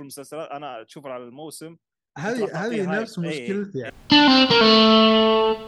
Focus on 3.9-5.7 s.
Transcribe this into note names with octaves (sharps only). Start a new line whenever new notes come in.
D4
C4
A#3
A3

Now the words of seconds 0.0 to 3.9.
المسلسلات أنا تشوف على الموسم هذه هذه. نفس إيه، مشكلتي إيه.